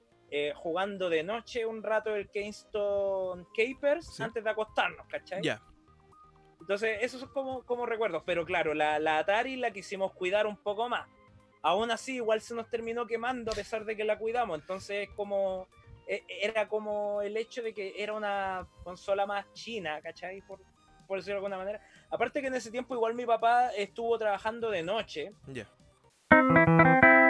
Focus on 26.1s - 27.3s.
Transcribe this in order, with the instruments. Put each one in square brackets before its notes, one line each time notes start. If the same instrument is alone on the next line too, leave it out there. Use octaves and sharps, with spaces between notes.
[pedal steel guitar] C4 D#4
E3
E4
E3
E4
C4
C4 E4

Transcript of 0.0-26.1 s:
eh, jugando de noche un rato el Kingston Capers Sí. antes de acostarnos, ¿cachai? Ya, Entonces, esos son como, como recuerdos, pero claro, la, la Atari la quisimos cuidar un poco más. Aún así, igual se nos terminó quemando a pesar de que la cuidamos. Entonces, como e- era como el hecho de que era una consola más china, ¿cachai? Por, por decirlo de alguna manera. Aparte que en ese tiempo igual mi papá estuvo trabajando de noche